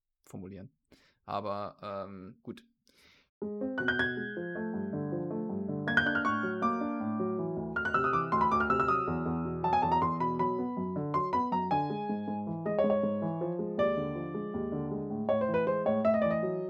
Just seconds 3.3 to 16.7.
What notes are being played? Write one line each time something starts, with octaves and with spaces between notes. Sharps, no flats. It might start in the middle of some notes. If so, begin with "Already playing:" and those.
G#3
C4
B2 F#6
G6
B2 G#6
G#3
F3
A3
G2
D3
F3
A3
G2
D3
A#3 G#6
G6
D4 F#6
F6
A2 C#6
F#3
A#3 D6
D4
A2
F#3
E3
D2
D2 F6
F#6
C3 E6
D#6
E3 D6
D2 C6
B5
D2 D6
F6
C3 E6
E6
F#3 D#6
E2
E2
B2
F#3 A5
G#5
E2 A5
A#5
E2 C6
B2 B5
F#3 B5
B3
F#2
D3
F#3 C6
B3 B5
F#2 A#5
D3 G#5
G#3
G#2
G#2
E3
G#3 D#5
C#5
G#2
C#5
G#2
E3
F3
G#3
D#2 D5
D3
F3
G#3
D#2
D3
G#3
A2
A2 C#5
C5
E3
B4
G#3 C5
A2 C#5
A2 E5
D#5
E3 D5
D#5
F#3